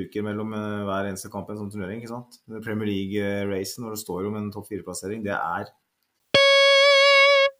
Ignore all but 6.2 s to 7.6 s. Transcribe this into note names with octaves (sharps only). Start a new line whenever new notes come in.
C#5